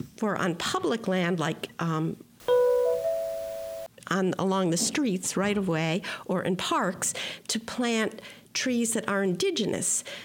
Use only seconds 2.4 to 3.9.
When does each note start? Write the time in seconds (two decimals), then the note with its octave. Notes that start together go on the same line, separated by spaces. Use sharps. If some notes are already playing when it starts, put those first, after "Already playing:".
2.48 B4 C#5
2.67 C#5
2.85 E5
3.04 E5